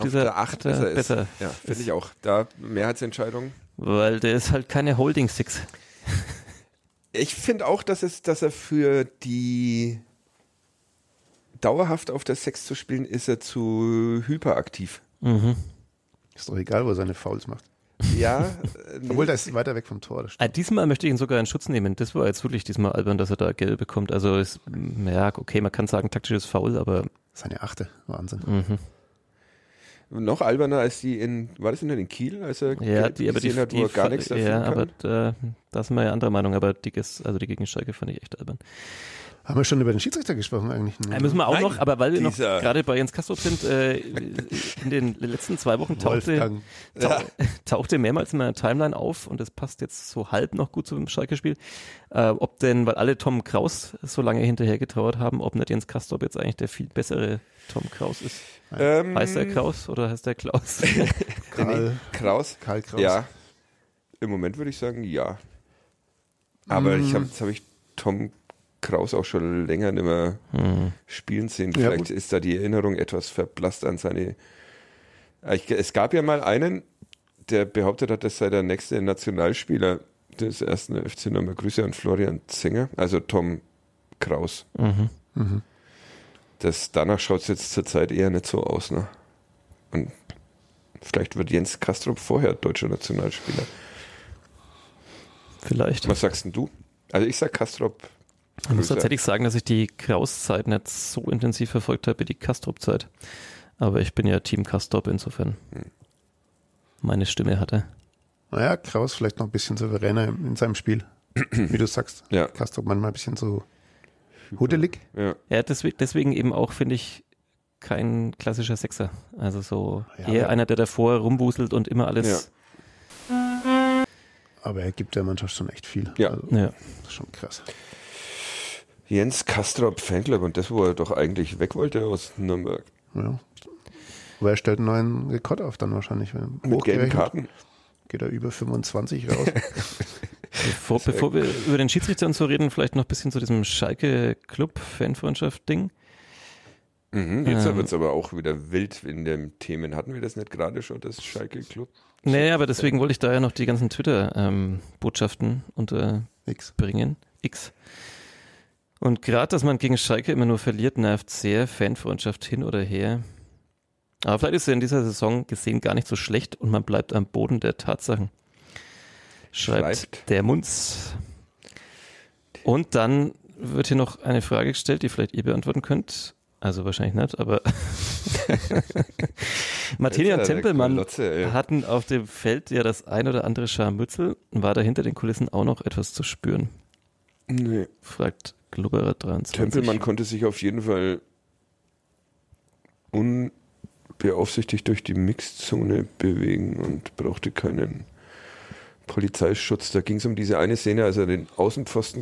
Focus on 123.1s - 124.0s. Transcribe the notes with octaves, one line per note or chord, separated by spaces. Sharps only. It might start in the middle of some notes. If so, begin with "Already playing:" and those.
B3
C4